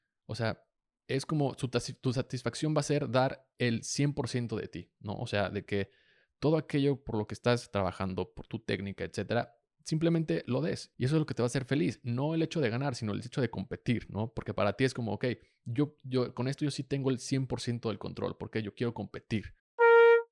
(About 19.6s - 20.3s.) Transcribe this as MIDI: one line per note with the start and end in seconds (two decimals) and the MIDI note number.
19.81 20.16 70